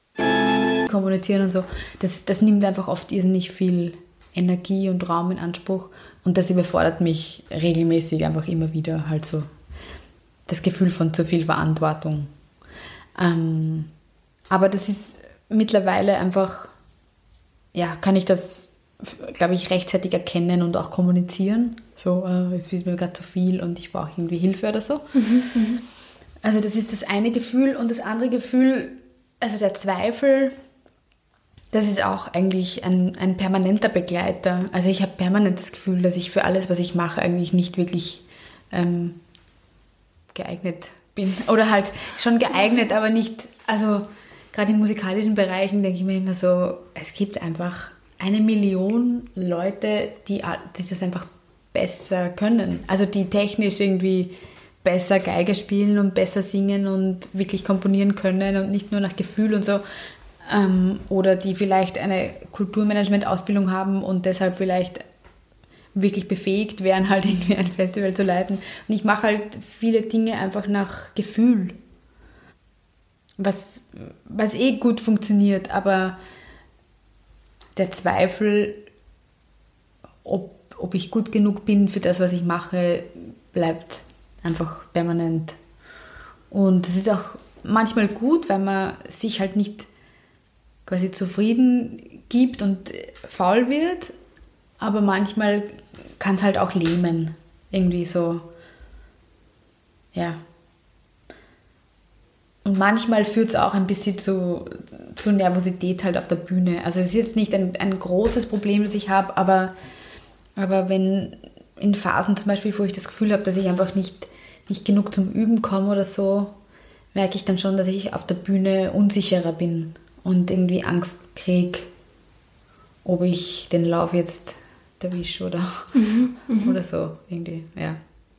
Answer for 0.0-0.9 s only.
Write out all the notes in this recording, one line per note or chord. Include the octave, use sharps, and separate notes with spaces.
C3 G#3 E4 F4 A4 G#5 A5 G#6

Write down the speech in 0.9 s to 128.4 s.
kommunizieren und so. Das, das nimmt einfach oft irrsinnig viel Energie und Raum in Anspruch und das überfordert mich regelmäßig einfach immer wieder halt so das Gefühl von zu viel Verantwortung. Ähm, aber das ist mittlerweile einfach, ja, kann ich das, glaube ich, rechtzeitig erkennen und auch kommunizieren. So, äh, es ist mir gerade zu viel und ich brauche irgendwie Hilfe oder so. Mhm, mhm. Also das ist das eine Gefühl und das andere Gefühl, also der Zweifel, das ist auch eigentlich ein, ein permanenter Begleiter. Also ich habe permanent das Gefühl, dass ich für alles, was ich mache, eigentlich nicht wirklich ähm, geeignet bin. Oder halt schon geeignet, aber nicht, also gerade in musikalischen Bereichen denke ich mir immer so, es gibt einfach eine Million Leute, die, die das einfach besser können. Also die technisch irgendwie besser Geige spielen und besser singen und wirklich komponieren können und nicht nur nach Gefühl und so. Ähm, oder die vielleicht eine Kulturmanagement-Ausbildung haben und deshalb vielleicht wirklich befähigt wären, halt irgendwie ein Festival zu leiten. Und ich mache halt viele Dinge einfach nach Gefühl. Was, was eh gut funktioniert, aber der Zweifel, ob, ob ich gut genug bin für das, was ich mache, bleibt einfach permanent. Und das ist auch manchmal gut, weil man sich halt nicht quasi zufrieden gibt und faul wird, aber manchmal kann es halt auch lähmen. Irgendwie so. Ja. Und manchmal führt es auch ein bisschen zu, zu Nervosität halt auf der Bühne. Also es ist jetzt nicht ein, ein großes Problem, das ich habe, aber, aber wenn in Phasen zum Beispiel, wo ich das Gefühl habe, dass ich einfach nicht, nicht genug zum Üben komme oder so, merke ich dann schon, dass ich auf der Bühne unsicherer bin und irgendwie Angst kriege, ob ich den Lauf jetzt erwische oder, mhm, mhm, oder so irgendwie, ja.